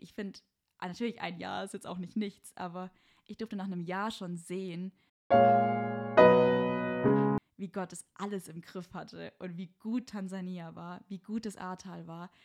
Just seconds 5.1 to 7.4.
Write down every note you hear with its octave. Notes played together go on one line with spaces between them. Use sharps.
A#2 G#3 C#5 F5
B2 F#3 B4 D#5
C#3 G#3